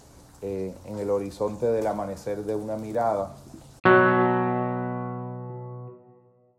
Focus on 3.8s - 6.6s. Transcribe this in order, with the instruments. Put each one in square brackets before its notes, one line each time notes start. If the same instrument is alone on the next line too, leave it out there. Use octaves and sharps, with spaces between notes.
[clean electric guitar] B2 [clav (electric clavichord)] F#3